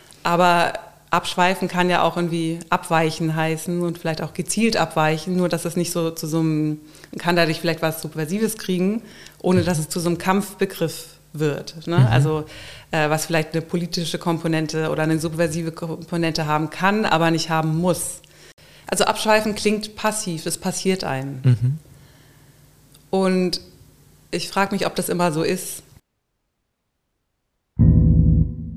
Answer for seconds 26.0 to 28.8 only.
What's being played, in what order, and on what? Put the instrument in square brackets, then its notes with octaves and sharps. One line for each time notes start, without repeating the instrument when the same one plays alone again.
[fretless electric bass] A1 D#2 B2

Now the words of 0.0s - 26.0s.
aber Abschweifen kann ja auch irgendwie abweichen heißen und vielleicht auch gezielt abweichen, nur dass es nicht so zu so einem, kann dadurch vielleicht was Subversives kriegen, ohne dass es zu so einem Kampfbegriff wird. Ne? Mhm. Also was vielleicht eine politische Komponente oder eine subversive Komponente haben kann, aber nicht haben muss. Also abschweifen klingt passiv, es passiert einem. Mhm. Und ich frage mich, ob das immer so ist.